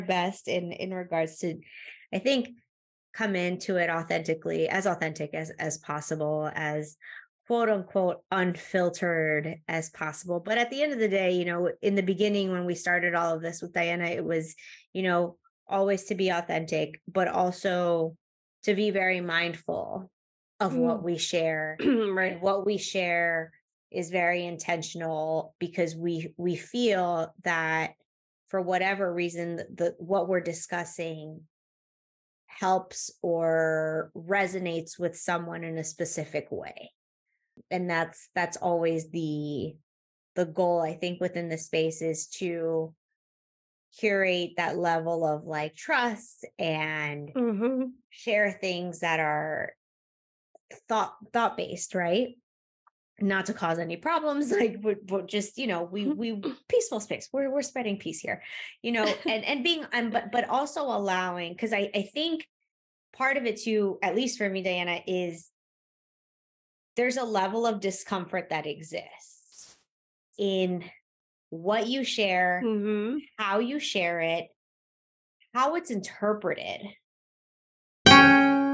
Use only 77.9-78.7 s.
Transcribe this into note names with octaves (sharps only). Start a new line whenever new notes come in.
C#4 G5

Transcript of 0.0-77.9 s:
best in in regards to I think come into it authentically, as authentic as as possible, as quote unquote unfiltered as possible. But at the end of the day, you know, in the beginning when we started all of this with Diana, it was, you know, always to be authentic, but also to be very mindful of mm. what we share. right. What we share is very intentional because we we feel that for whatever reason the, the what we're discussing helps or resonates with someone in a specific way and that's that's always the the goal i think within the space is to curate that level of like trust and mm-hmm. share things that are thought thought based right not to cause any problems like we're just you know we we peaceful space. We're we're spreading peace here you know and and being and but but also allowing because i i think part of it too at least for me diana is there's a level of discomfort that exists in what you share mm-hmm. how you share it how it's interpreted.